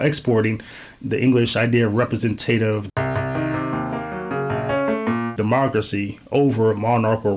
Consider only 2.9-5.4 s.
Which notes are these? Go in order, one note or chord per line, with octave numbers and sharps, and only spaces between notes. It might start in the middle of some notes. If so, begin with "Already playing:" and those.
C2
C2
D#3
C3
D#2
A#3
F#3
C#3
A#1
C#4
A3
A#2